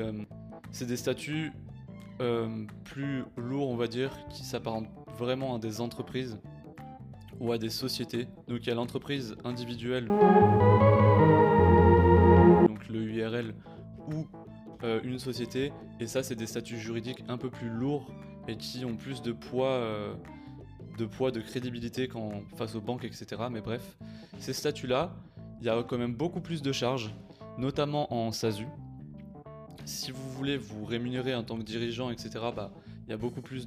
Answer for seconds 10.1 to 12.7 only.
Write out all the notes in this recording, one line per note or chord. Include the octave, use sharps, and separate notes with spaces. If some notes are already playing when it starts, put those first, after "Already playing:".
Already playing: G#3
F#3 G#4
G#2
G#2 B4
G#2 C#5
C#5
G#2 B4
D#3 A#4
G#3
F2
F2
F2
G#3
F3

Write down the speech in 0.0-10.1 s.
euh, des, statuts euh, plus lourds, on va dire, qui s'apparentent vraiment à des entreprises ou à des sociétés. Donc il y a l'entreprise individuelle,